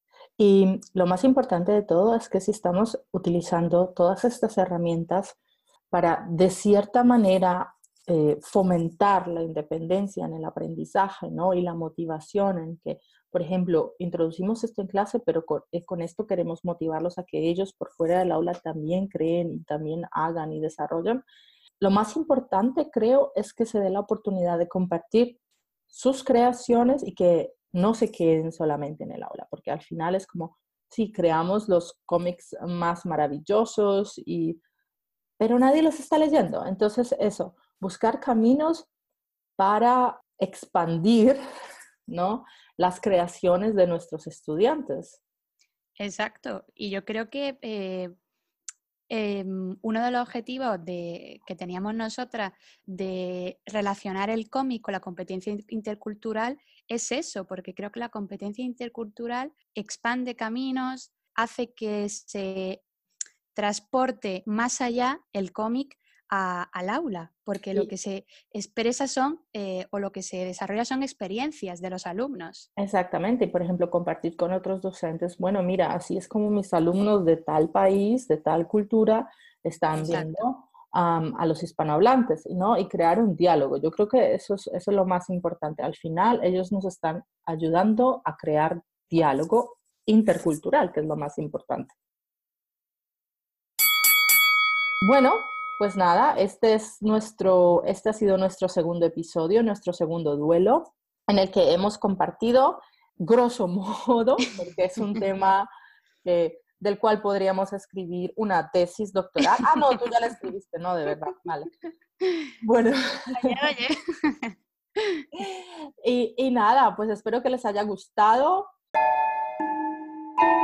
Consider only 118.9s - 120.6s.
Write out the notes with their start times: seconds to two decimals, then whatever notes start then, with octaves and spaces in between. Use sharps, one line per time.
118.94 D#5 F#5 A5
119.60 D#4
120.38 E4 E5 F#5 A5 B5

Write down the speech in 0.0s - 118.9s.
Y lo más importante de todo es que si estamos utilizando todas estas herramientas para, de cierta manera, eh, fomentar la independencia en el aprendizaje ¿no? y la motivación en que, por ejemplo, introducimos esto en clase, pero eh, con, esto queremos motivarlos a que ellos por fuera del aula también creen y también hagan y desarrollen. Lo más importante, creo, es que se dé la oportunidad de compartir sus creaciones y que no se queden solamente en el aula, porque al final es como, sí, creamos los cómics más maravillosos, y, pero nadie los está leyendo. Entonces, eso, buscar caminos para expandir ¿no? las creaciones de nuestros estudiantes. Exacto. Y yo creo que eh, Em, uno de los objetivos que teníamos nosotras de relacionar el cómic con la competencia intercultural es eso, porque creo que la competencia intercultural expande caminos, hace que se transporte más allá el cómic al aula, porque lo que se expresa son eh, o lo que se desarrolla son experiencias de los alumnos. Exactamente, por ejemplo, compartir con otros docentes, bueno, mira, así es como mis alumnos de tal país, de tal cultura, están viendo a los hispanohablantes, ¿no? Y crear un diálogo. Yo creo que eso es, eso es lo más importante. Al final, ellos nos están ayudando a crear diálogo intercultural, que es lo más importante. Bueno, pues nada, este es nuestro, este ha sido nuestro segundo episodio, nuestro segundo duelo, en el que hemos compartido, grosso modo, porque es un tema del cual podríamos escribir una tesis doctoral. Ah, no, tú ya la escribiste, no, de verdad, vale. Bueno. Oye, oye. Y, y nada, pues espero que les haya gustado.